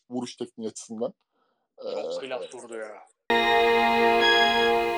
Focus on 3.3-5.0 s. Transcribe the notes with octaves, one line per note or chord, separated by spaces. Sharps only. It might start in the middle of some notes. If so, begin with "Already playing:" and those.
Already playing: A#3 F4 G#4 A#6
G#6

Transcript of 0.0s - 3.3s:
Vuruş tekniği açısından. Ee, durdu ya.